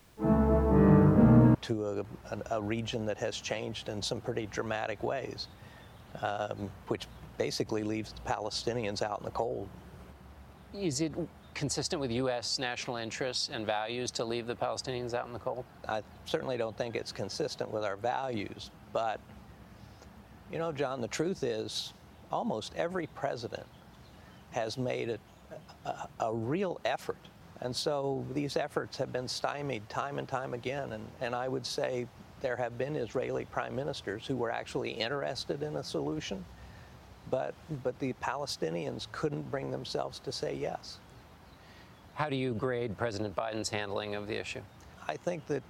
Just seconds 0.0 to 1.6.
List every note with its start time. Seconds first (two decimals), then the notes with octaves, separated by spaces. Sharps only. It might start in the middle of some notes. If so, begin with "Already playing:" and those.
0.21 C#2 E3 A3
0.68 G2 D3 D#3 G3
1.14 B1 F2 G#2 D#3 A3 A#3